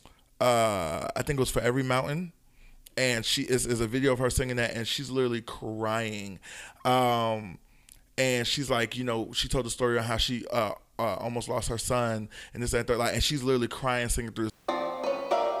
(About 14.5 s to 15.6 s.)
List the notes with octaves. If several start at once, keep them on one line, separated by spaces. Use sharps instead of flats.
F3 C4 D5
C#4 B4
G4 A#4 D5 E5 F5